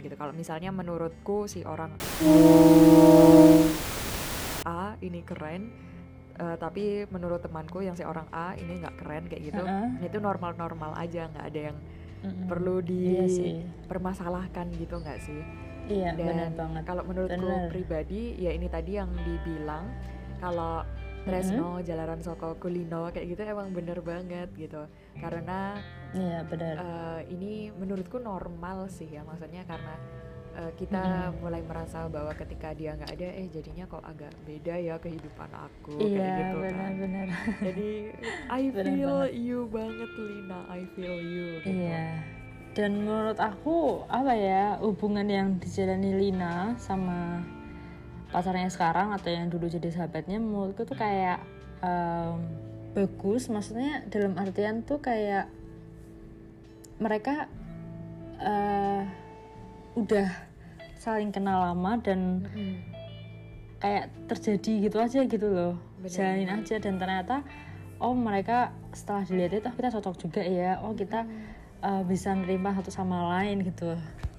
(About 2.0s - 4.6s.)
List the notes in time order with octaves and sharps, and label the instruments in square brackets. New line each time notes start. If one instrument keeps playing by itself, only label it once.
[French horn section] E3 D#4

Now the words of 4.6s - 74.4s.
A ini keren, uh, tapi menurut temanku yang si orang A ini nggak keren kayak gitu uh -uh. itu normal-normal aja nggak ada yang uh -uh. perlu iya dipermasalahkan iya gitu nggak sih iya dan banget kalau menurutku bener. pribadi ya ini tadi yang dibilang kalau Tresno, mm-hmm. Jalaran Soko, Kulino kayak gitu emang bener banget gitu karena iya benar uh, ini menurutku normal sih ya maksudnya karena uh, kita hmm. mulai merasa bahwa ketika dia nggak ada eh jadinya kok agak beda ya kehidupan aku iya, kayak gitu bener, kan bener. jadi I feel bener you banget Lina I feel you gitu. iya dan menurut aku apa ya hubungan yang dijalani Lina sama pacarnya sekarang atau yang dulu jadi sahabatnya menurutku tuh kayak um, bagus maksudnya dalam artian tuh kayak mereka uh, udah saling kenal lama dan mm-hmm. kayak terjadi gitu aja gitu loh Bener. jalanin aja dan ternyata oh mereka setelah dilihat itu oh, kita cocok juga ya oh kita mm. uh, bisa nerima satu sama lain gitu